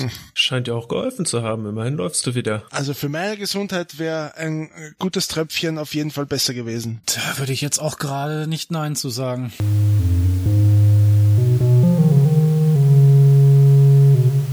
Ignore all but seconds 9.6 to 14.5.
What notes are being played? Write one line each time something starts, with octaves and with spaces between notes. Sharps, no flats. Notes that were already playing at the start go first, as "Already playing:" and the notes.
Already playing: G#2
F2
F#2
G#2
B2
B2
F3
D#3
C#3
D#3
C#3
B2
C#3